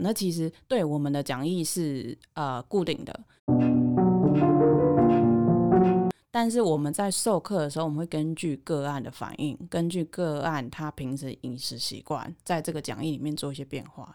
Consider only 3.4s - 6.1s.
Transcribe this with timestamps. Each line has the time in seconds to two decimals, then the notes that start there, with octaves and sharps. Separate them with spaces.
3.48 B2 D4
3.73 B2
3.97 F#3
4.23 D3 D#4
4.41 F4
4.47 D3
4.60 A#4
4.73 D3
4.78 B4
4.97 A#2 F4
5.22 A#2
5.48 F3
5.71 F#3 F#4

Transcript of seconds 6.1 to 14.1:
但是我们在授课的时候，我们会根据个案的反应，根据个案他平时饮食习惯，在这个讲义里面做一些变化。